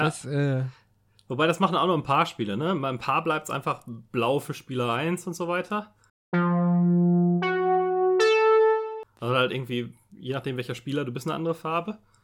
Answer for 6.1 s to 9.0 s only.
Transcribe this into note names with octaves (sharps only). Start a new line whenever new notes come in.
F3
F#4
A4